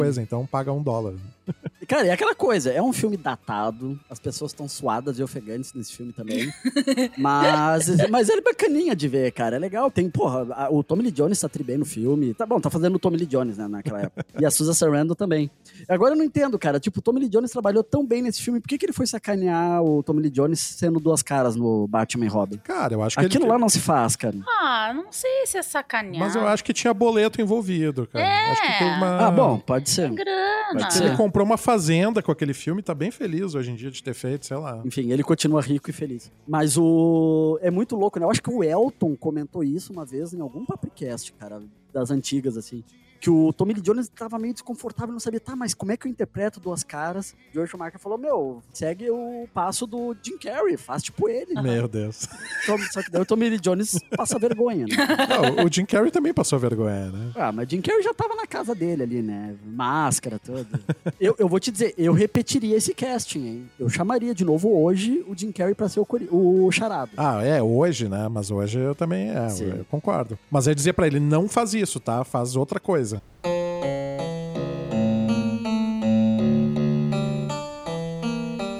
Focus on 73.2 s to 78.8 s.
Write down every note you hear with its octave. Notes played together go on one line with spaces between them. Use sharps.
F3
C#3
E3
C#2
A2
A#3
A3
A2
D2
D2
G3
D4
E3
A#3
G3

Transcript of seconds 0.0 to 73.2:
coisa, então paga um dólar. E, Cara, é aquela coisa, é um filme datado, as pessoas estão suadas e ofegantes nesse filme também. mas, mas ele é bacaninha de ver, cara. É legal. Tem, porra, a- o Tommy Lee Jones tá tri bem no filme. Tá bom, tá fazendo o Tommy Lee Jones, né, naquela época. E a Susan Sarandon também. Agora eu não entendo, cara. Tipo, o Tommy Lee Jones trabalhou tão bem nesse filme. Por que, que ele foi sacanear o Tommy Lee Jones sendo duas caras no Batman e Robin? Cara, eu acho que Aquilo ele... lá não se faz, cara. Ah, não sei se é sacanear. Mas eu acho que tinha boleto envolvido, cara. É. Acho que teve uma... Ah, bom, pode ser. Grana. Pode Ele ser. comprou uma fazenda com aquele filme, tá bem feliz hoje em dia de ter feito, sei lá. Enfim, ele continua rico e feliz. Mas o. É muito louco, né? Eu acho que o Elton comentou isso uma vez em algum Papricast, cara, das antigas, assim. Que o Tommy Lee Jones tava meio desconfortável, não sabia, tá, mas como é que eu interpreto duas caras? George Schumacher falou, meu, segue o passo do Jim Carrey, faz tipo ele. Meu Deus. Então, Só que daí o Tommy Lee Jones passa vergonha, né? Não, o Jim Carrey também passou vergonha, né? Ah, mas Jim Carrey já tava na casa dele ali, né? Máscara, tudo. eu, eu vou te dizer, eu repetiria esse casting, hein? Eu chamaria de novo hoje o Jim Carrey pra ser o, o charado. Ah, é, hoje, né? Mas hoje eu também, é, eu concordo. Mas é dizer pra ele, não faz isso, tá? Faz outra coisa.